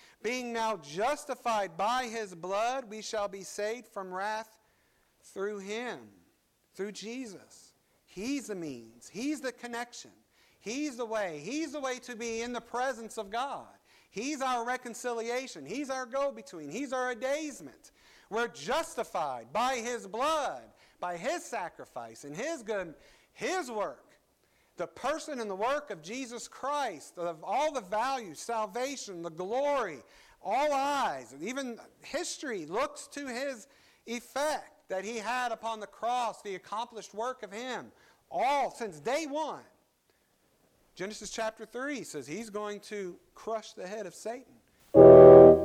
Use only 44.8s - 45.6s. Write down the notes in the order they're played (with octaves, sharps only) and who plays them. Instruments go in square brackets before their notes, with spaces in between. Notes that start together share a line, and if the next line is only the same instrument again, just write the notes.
[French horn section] E2 B2 E4 G4 C#5 D#5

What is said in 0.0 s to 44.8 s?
Being now justified by his blood, we shall be saved from wrath through Him, through Jesus. He's the means, He's the connection, He's the way. He's the way to be in the presence of God. He's our reconciliation, He's our go between, He's our adazement. We're justified by His blood, by His sacrifice, and His good, His work the person and the work of Jesus Christ, of all the value, salvation, the glory, all eyes, even history looks to his effect that he had upon the cross, the accomplished work of him, all since day one. Genesis chapter 3 says he's going to crush the head of Satan,